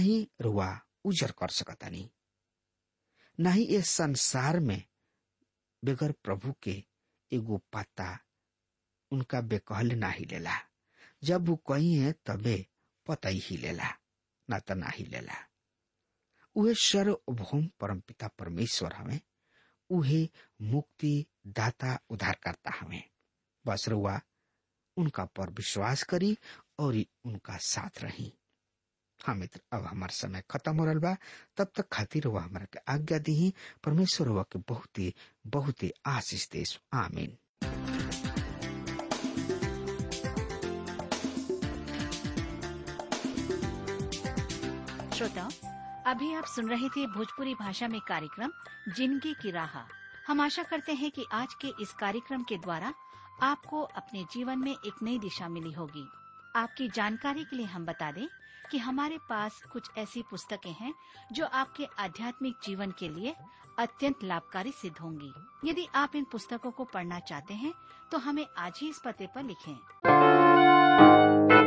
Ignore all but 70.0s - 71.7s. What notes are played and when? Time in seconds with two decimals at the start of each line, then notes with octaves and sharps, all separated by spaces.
70.05 D3 F4 C5
70.21 C#4 F#4 A4
70.57 F#5
70.98 G#2 D#3
71.49 A2 F4 F#4 A4 B4 C5